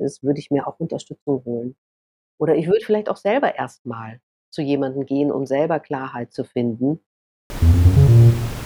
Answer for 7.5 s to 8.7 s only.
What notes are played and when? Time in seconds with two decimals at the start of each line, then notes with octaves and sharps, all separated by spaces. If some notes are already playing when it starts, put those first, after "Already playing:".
7.62 E2
7.73 F2
7.85 F#2
7.96 C#3
8.08 A#2